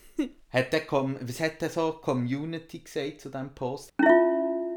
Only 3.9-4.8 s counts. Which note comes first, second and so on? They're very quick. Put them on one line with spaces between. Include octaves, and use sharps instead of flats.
C#4 E4 E5 F4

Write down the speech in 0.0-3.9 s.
Hat der Com was hat denn so Community gesagt zu diesem Post?